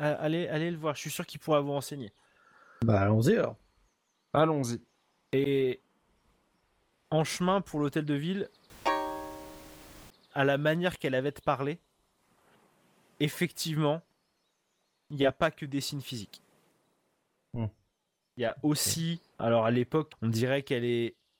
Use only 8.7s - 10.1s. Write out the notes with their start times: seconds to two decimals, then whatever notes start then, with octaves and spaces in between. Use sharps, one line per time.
8.86 D#4 G4 C#5